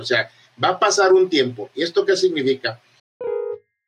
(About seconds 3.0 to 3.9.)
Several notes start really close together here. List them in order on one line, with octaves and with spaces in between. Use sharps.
B4 A#4 G#4